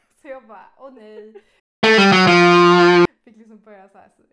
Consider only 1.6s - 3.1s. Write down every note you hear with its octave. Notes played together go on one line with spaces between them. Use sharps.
A3
G3
F#3
F3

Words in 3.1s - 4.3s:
Fick liksom börja så här,